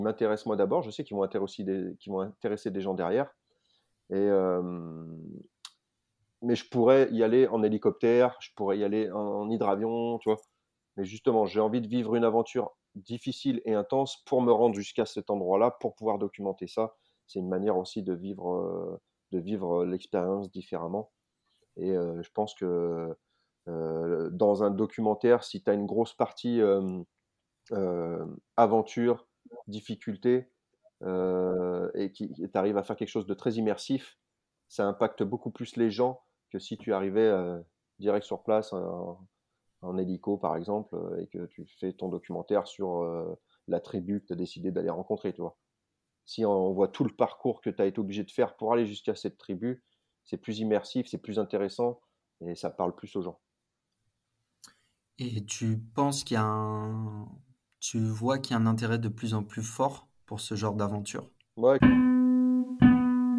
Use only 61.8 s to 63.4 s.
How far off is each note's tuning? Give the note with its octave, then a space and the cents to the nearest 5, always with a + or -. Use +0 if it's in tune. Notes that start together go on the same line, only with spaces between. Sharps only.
B3 +40
B3 +10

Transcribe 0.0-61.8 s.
m'intéressent moi d'abord. Je sais qu'ils vont intéresser des, qui vont intéresser des gens derrière. Et euh, mais je pourrais y aller en hélicoptère, je pourrais y aller en, en hydravion, tu vois. Mais justement, j'ai envie de vivre une aventure difficile et intense pour me rendre jusqu'à cet endroit-là, pour pouvoir documenter ça c'est une manière aussi de vivre, euh, de vivre l'expérience différemment. Et euh, je pense que euh, dans un documentaire, si tu as une grosse partie aventure, difficulté, et qui tu arrives à faire quelque chose de très immersif, ça impacte beaucoup plus les gens que si tu arrivais direct sur place en, en, hélico par exemple et que tu fais ton documentaire sur la tribu que tu as décidé d'aller rencontrer, tu si on voit tout le parcours que tu as été obligé de faire pour aller jusqu'à cette tribu, c'est plus immersif, c'est plus intéressant et ça parle plus aux gens. Et tu penses qu'il y a un. Tu vois qu'il y a un intérêt de plus en plus fort pour ce genre d'aventure? Ouais,